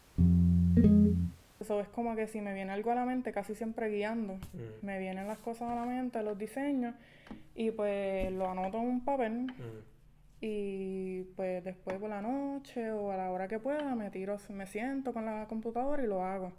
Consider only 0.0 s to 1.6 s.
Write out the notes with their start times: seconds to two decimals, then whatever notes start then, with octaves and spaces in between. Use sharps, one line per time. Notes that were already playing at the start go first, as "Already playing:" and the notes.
0.18 F2 C3
0.77 A#3
0.84 G#3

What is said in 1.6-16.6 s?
Eso es como que si me viene algo a la mente, casi siempre guiando, Mm. me vienen las cosas a la mente, los diseños, y pues lo anoto en un papel Mm. Y pues después por la noche o a la hora que pueda me tiro, me siento con la computadora y lo hago.